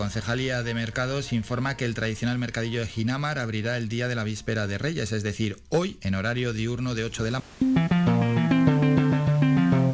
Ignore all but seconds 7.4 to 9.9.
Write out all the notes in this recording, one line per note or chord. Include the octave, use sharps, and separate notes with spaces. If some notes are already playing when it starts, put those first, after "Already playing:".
C4
E3
F3
A#2
A#3
E3
C4
D3
C4
D3
D3
D3
C4
F3
C3